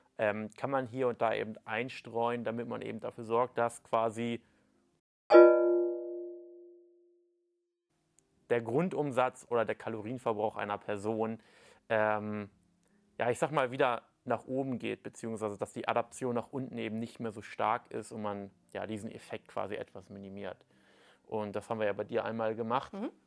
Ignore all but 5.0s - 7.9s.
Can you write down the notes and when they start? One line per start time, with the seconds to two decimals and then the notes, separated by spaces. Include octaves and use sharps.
5.30 F4 B4 D5 D#5 G#5 A5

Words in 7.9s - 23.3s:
der Grundumsatz oder der Kalorienverbrauch einer Person, ähm, ja, ich sag mal, wieder nach oben geht, beziehungsweise dass die Adaption nach unten eben nicht mehr so stark ist und man ja diesen Effekt quasi etwas minimiert. Und das haben wir ja bei dir einmal gemacht mhm.